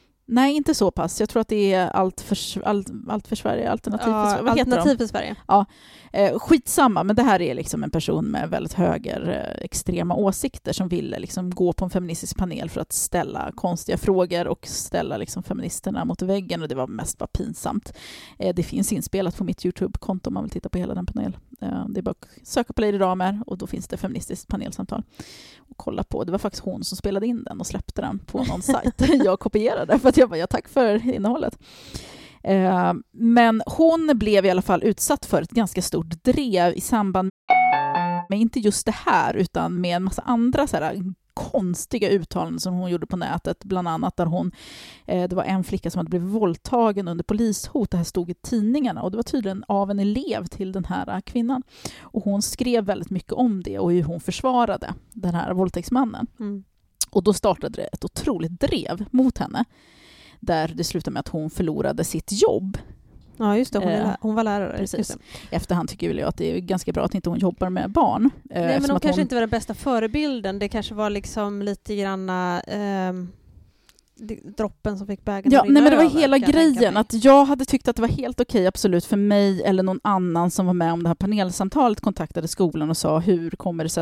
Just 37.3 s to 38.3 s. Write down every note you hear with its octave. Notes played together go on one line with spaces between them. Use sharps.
E2 F#5
C#3 A5
F3 A5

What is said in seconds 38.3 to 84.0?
med, inte just det här, utan med en massa andra så här, konstiga uttalanden som hon gjorde på nätet, bland annat där hon, eh, det var en flicka som hade blivit våldtagen under polishot, det här stod i tidningarna och det var tydligen av en elev till den här eh, kvinnan. Och hon skrev väldigt mycket om det och hur hon försvarade den här våldtäktsmannen. Mm. Och då startade det ett otroligt drev mot henne, där det slutade med att hon förlorade sitt jobb Ja, just det. Hon, är, Eh, lä- hon var lärare. precis. Efterhand tycker väl jag att det är ganska bra att inte hon jobbar med barn. eh, Nej, men hon kanske inte var den bästa förebilden. Det kanske var liksom lite granna det- droppen som fick bägaren Ja, nej, men det var över, hela grejen. Att jag hade tyckt att det var helt okej, absolut, för mig eller någon annan som var med om det här panelsamtalet kontaktade skolan och sa hur kommer det sig